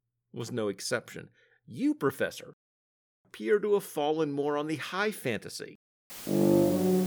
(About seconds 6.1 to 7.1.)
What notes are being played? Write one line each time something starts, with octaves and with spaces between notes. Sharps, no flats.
G1
F#3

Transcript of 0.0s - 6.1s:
was no exception. You, Professor, appear to have fallen more on the high fantasy